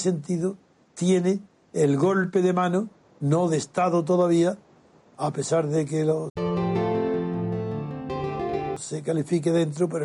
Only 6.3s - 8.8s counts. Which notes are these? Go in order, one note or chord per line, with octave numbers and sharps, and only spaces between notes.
F3 A4 D5
A2 G4 C5
A3 F4 A4
C4
F3
A2
A3
D3
C4
D3 G4 C5
A3 G4
F4
D3 G4